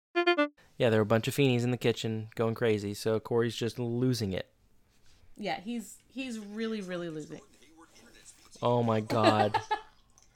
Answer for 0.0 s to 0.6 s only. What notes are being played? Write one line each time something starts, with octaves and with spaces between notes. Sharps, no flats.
F4
F4
D4